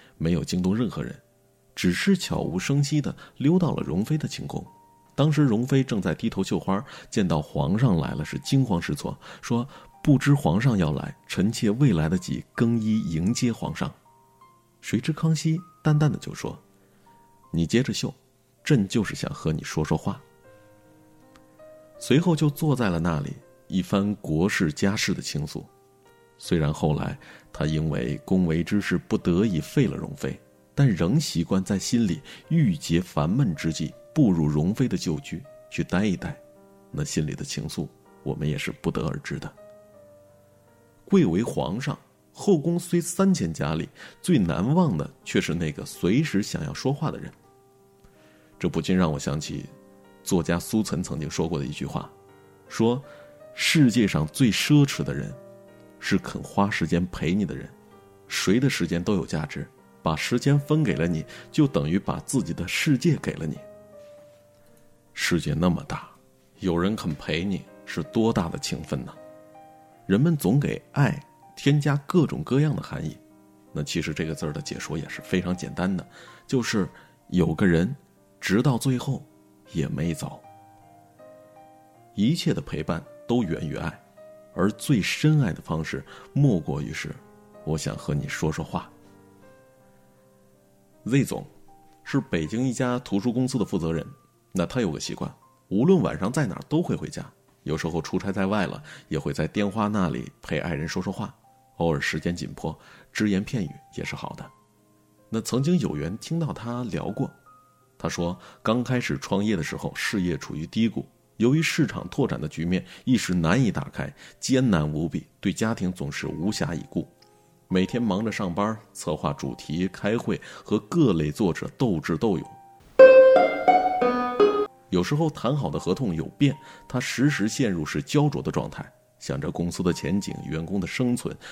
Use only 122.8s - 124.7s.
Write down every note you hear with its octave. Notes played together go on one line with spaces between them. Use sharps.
C5
F5
F#5
B3
G#4